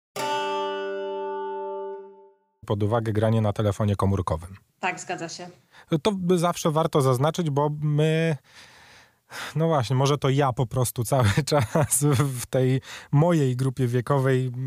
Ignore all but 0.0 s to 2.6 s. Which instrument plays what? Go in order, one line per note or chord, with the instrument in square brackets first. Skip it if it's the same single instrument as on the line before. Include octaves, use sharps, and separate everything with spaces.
[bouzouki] G3 D4